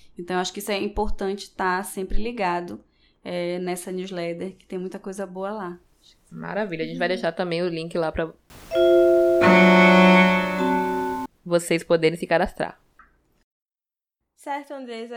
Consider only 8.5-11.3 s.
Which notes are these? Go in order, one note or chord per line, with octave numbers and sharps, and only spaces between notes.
F4 C5 E5
F#3 D4
C4 F#4 A5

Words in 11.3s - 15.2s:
vocês poderem se cadastrar. Certo, Andresa.